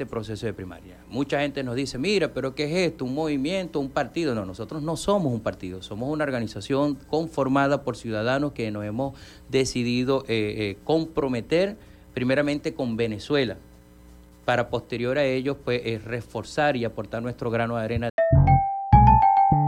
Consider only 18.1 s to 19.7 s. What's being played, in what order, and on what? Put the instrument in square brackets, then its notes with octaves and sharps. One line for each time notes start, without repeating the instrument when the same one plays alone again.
[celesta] E5
[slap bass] F1 F2 C#3
[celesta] G5
[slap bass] B1 A#2 F3 G#3 [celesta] G#5
[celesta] A5
G5
G5
[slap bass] D3